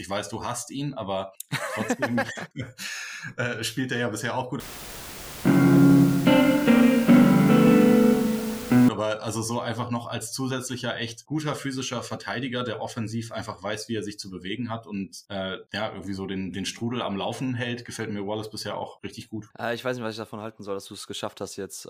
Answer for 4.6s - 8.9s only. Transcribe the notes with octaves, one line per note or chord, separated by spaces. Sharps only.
F#2 C#3 F3
C4 D4
A#3 C4
F2 D3 G3 B3 C#4
A3 B3
B2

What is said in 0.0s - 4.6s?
Ich weiß, du hast ihn, aber trotzdem äh, spielt er ja bisher auch gut.